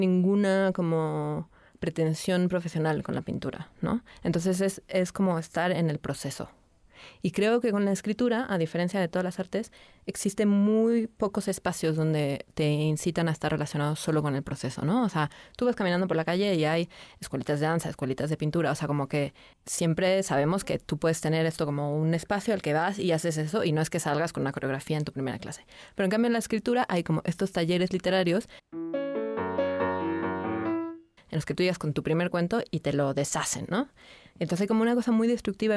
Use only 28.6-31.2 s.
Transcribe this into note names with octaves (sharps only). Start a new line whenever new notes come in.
E3
C#4
A3
F#2
C#4
F#2
E3
F#2
A2
E4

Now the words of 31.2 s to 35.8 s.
en los que tú llegas con tu primer cuento y te lo deshacen, ¿no? Entonces como una cosa muy destructiva